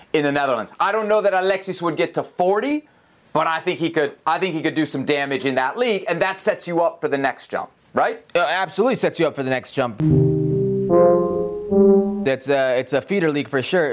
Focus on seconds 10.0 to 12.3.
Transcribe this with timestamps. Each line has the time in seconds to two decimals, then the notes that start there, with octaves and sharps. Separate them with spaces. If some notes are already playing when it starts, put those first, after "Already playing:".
Already playing: D#3
10.10 C3
10.50 G3
10.90 F3 G#4
11.31 G#4
11.71 G3 G#3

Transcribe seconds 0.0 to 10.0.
in the Netherlands. I don't know that Alexis would get to 40, but I think he could I think he could do some damage in that league and that sets you up for the next jump right? Uh, absolutely sets you up for the next jump.